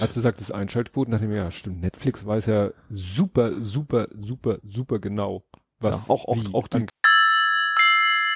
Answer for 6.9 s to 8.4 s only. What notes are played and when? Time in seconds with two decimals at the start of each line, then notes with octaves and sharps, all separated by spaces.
7.04 E6 G#6 A6
7.77 E6 C7